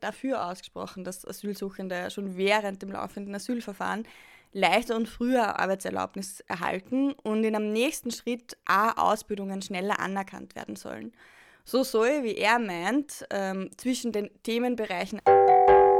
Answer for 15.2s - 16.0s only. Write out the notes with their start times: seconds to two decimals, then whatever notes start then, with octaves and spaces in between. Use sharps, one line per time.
15.26 G4 B4 D5 G5
15.48 F#5
15.68 G4 B4 D5 G#5